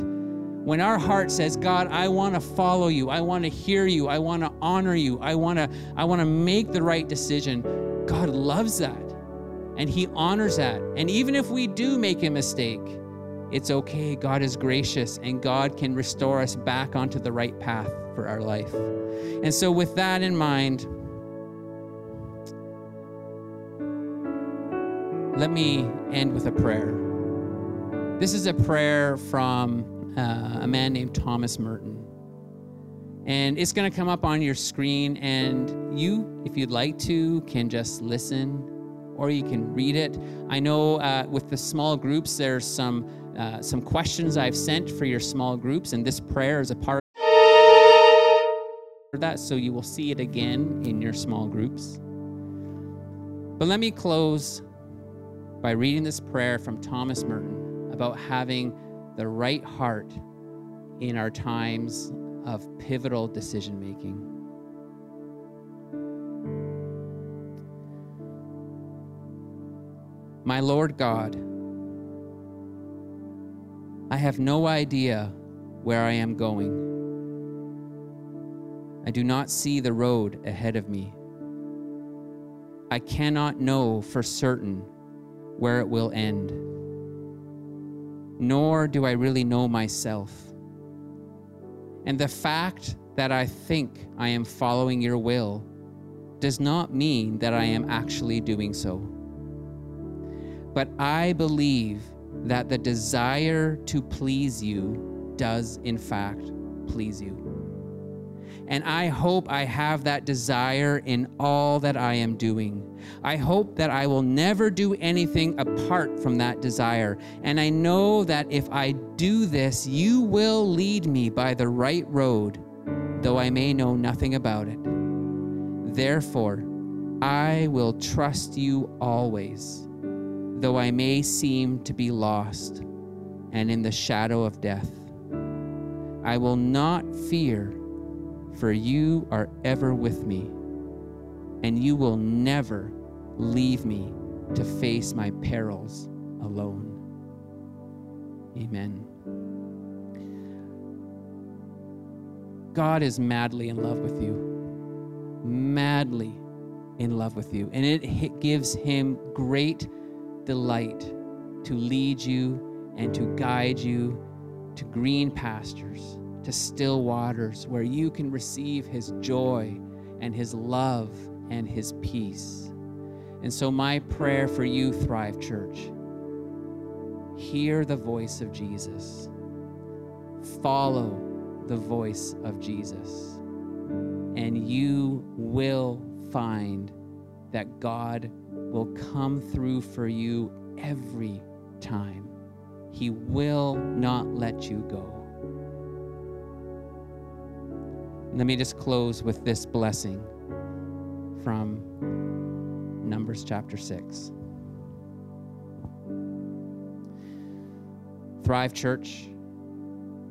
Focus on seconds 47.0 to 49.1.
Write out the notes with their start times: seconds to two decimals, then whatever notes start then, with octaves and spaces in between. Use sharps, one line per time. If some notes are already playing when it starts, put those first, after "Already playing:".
47.21 A4 A#4 D#5 A#5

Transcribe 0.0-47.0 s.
When our heart says, God, I want to follow you, I want to hear you, I want to honor you, I want to, I want to make the right decision, God loves that. And He honors that. And even if we do make a mistake, it's okay. God is gracious and God can restore us back onto the right path for our life. And so, with that in mind, let me end with a prayer. This is a prayer from uh, a man named Thomas Merton. And it's going to come up on your screen, and you, if you'd like to, can just listen or you can read it. I know uh, with the small groups, there's some uh, some questions I've sent for your small groups, and this prayer is a part